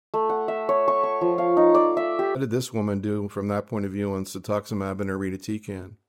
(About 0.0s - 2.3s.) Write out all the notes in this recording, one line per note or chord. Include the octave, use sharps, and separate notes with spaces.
A3
F#5
E5
C#5
C#6
C#6
F3
F5
D#4
D5
E5
G4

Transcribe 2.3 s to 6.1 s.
did this woman do from that point of view on cetuximab and irinotecan?